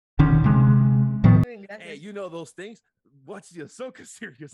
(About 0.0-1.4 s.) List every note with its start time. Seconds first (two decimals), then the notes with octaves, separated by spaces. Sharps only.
0.19 D#1 D3 D#3 C#4
0.44 C3 G#3
1.24 A2 D#3 F3 B3